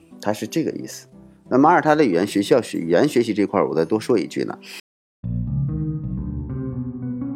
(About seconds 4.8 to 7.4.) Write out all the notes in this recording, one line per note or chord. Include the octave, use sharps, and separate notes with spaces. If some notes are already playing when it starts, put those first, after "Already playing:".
A#1
C#2
D#3
B1
D2
C3
B2
B3
C#4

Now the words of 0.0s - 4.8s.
它是这个意思。那马耳他的语言学校语言学习这块，我再多说一句呢。